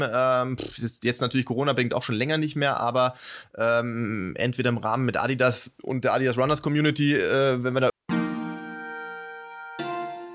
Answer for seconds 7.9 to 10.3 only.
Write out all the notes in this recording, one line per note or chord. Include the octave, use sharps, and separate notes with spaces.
F3 A#3 D#4 A#4 G5
F4 A5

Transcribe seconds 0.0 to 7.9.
Ähm, jetzt natürlich Corona-bedingt auch schon länger nicht mehr, aber ähm, entweder im Rahmen mit Adidas und der Adidas Runners Community, äh, wenn wir da